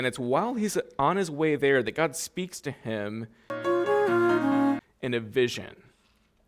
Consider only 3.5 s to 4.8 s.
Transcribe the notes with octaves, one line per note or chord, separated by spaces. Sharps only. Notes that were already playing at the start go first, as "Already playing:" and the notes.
Already playing: A#2 D#4 C#5
F4 C#5
G#4 C#5
A#2 F4
D#4
C#4
A#2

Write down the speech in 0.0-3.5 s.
And it's while he's on his way there that God speaks to him